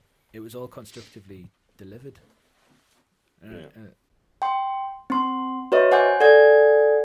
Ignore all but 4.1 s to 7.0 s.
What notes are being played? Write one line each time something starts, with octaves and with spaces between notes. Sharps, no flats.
G5 C6
C4 C6
F#4 B4 C#5 D#5 E5
C5 F#5 G#5 D6 G6
A4 D5 F#5 G#5 G#6